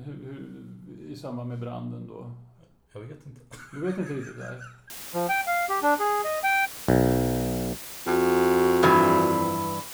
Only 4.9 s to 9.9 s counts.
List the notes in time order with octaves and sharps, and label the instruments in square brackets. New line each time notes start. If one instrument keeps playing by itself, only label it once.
[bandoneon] F3
G5
F5
G4
D4
G#4
D#5
G5
[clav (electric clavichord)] B1
[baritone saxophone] F2 [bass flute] F#4
[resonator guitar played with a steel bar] G2 E3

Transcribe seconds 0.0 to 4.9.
Hur, hur, I samband med branden då? jag vet inte. Du vet inte riktigt här.